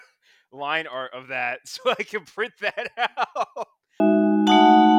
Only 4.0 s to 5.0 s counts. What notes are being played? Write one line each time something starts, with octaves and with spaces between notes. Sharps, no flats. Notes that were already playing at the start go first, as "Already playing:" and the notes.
Already playing: G#3 D#4 F#4 E5 G#5
A3 D#4 F#4 F#5 A5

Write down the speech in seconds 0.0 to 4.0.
line art of that, so I can print that out,